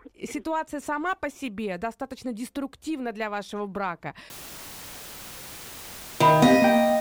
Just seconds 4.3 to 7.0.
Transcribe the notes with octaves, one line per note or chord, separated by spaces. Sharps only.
D#3 E5 B5
B3 C4 G4 D#5 F5
A#3 G5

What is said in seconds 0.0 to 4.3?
ситуация сама по себе достаточно деструктивна для вашего брака,